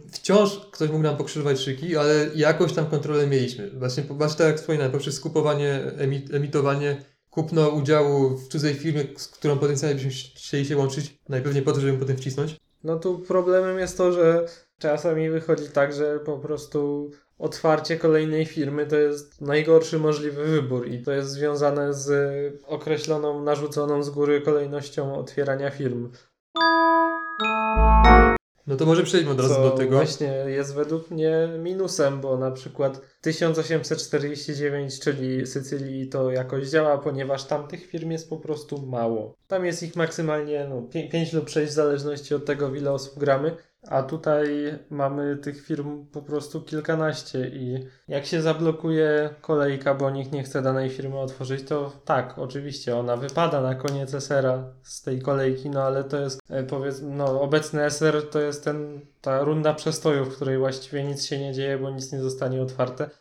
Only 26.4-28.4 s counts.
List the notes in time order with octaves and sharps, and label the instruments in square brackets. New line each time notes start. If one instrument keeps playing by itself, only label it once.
[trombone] E4 [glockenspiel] D#6 G#6
[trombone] A3 [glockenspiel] E6 D#7
[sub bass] A1 [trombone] A3
[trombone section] G#2 A#3 F#4 [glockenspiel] E6 A#6 C#7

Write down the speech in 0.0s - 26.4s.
Wciąż ktoś mógł nam pokrzyżować szyki, ale jakoś tam kontrolę mieliśmy. Właśnie, właśnie tak jak wspominałem, poprzez skupowanie, emi, emitowanie, kupno udziału w cudzej firmie, z którą potencjalnie byśmy chcieli się łączyć, najpewniej po to, żeby ją potem wcisnąć. No tu problemem jest to, że czasami wychodzi tak, że po prostu otwarcie kolejnej firmy to jest najgorszy możliwy wybór i to jest związane z określoną, narzuconą z góry kolejnością otwierania firm.